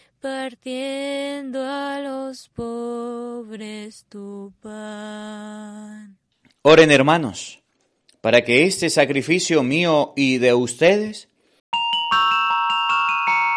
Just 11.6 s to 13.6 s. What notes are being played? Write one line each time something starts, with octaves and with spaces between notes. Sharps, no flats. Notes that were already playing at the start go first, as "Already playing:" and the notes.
A#5 F7
F#7
C#6 E6 G6 F7
E7
A#5
F7
C#6 F6 E7
D#7
A#5 C#7